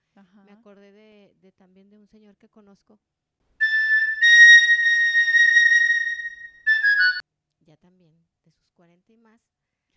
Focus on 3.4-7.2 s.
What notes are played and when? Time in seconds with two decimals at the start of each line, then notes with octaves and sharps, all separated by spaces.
3.61 A6
4.22 A#6
4.83 A#6
6.67 A6
6.83 G#6
6.99 F#6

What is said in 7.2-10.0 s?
ya también, de sus 40 y más,